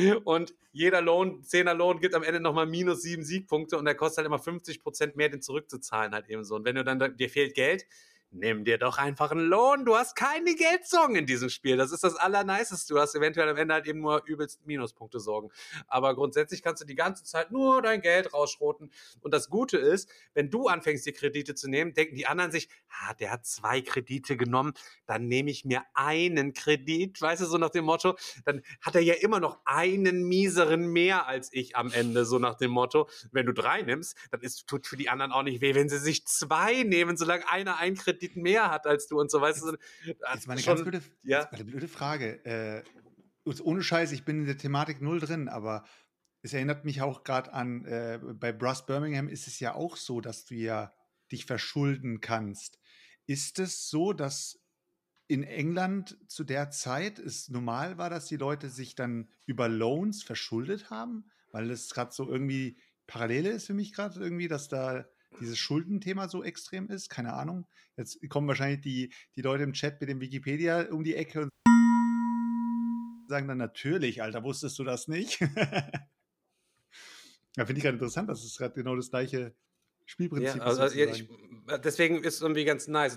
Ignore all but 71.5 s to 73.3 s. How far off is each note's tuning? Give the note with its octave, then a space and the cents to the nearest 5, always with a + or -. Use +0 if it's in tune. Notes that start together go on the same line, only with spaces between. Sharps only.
A#3 +0 B5 -30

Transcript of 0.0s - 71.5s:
Und jeder Lohn, 10er Lohn gibt am Ende nochmal minus sieben Siegpunkte und der kostet halt immer 50 Prozent mehr, den zurückzuzahlen halt eben so. Und wenn du dann, dir fehlt Geld, nimm dir doch einfach einen Lohn. Du hast keine Geldsorgen in diesem Spiel. Das ist das Allerniceste. Du hast eventuell am Ende halt eben nur übelst Minuspunkte Sorgen. Aber grundsätzlich kannst du die ganze Zeit nur dein Geld rausschroten. Und das Gute ist, wenn du anfängst, die Kredite zu nehmen, denken die anderen sich, ah, der hat zwei Kredite genommen, dann nehme ich mir einen Kredit. Weißt du, so nach dem Motto, dann hat er ja immer noch einen mieseren mehr als ich am Ende, so nach dem Motto. Wenn du drei nimmst, dann ist, tut für die anderen auch nicht weh, wenn sie sich zwei nehmen, solange einer einen Kredit mehr hat als du und so, weißt du. Jetzt mal eine schon- ganz blöde, ja. eine blöde Frage. Äh, ohne Scheiß, ich bin in der Thematik null drin, aber es erinnert mich auch gerade an, äh, bei Brass Birmingham ist es ja auch so, dass du ja dich verschulden kannst. Ist es so, dass in England zu der Zeit es normal war, dass die Leute sich dann über Loans verschuldet haben? Weil das gerade so irgendwie Parallele ist für mich gerade irgendwie, dass da dieses Schuldenthema so extrem ist. Keine Ahnung. Jetzt kommen wahrscheinlich die, die Leute im Chat mit dem Wikipedia um die Ecke und